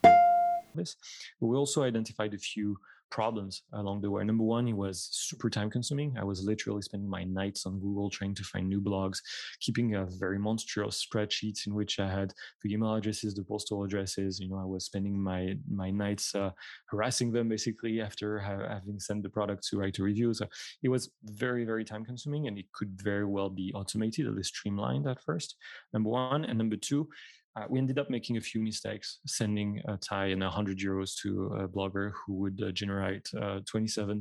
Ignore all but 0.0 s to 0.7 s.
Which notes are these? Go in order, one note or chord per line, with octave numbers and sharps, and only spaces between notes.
F5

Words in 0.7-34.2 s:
this. But we also identified a few problems along the way. Number one, it was super time consuming. I was literally spending my nights on Google trying to find new blogs, keeping a very monstrous spreadsheets in which I had the email addresses, the postal addresses. You know, I was spending my my nights uh, harassing them basically after ha- having sent the product to write a review. So it was very very time consuming, and it could very well be automated, at least streamlined at first. Number one, and number two, uh, we ended up making a few mistakes, sending a tie and 100 euros to a blogger who would uh, generate uh, 27